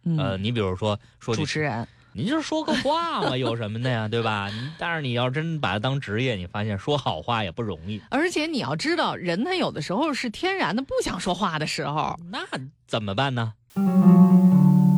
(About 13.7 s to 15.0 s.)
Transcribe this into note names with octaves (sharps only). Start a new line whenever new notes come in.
G3
F#3
F3
F#3
F#3
D3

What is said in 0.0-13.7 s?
呃，你比如说说主持人。你就是说个话嘛，有什么的呀，对吧？但是你要真把它当职业，你发现说好话也不容易。而且你要知道，人他有的时候是天然的不想说话的时候，那怎么办呢？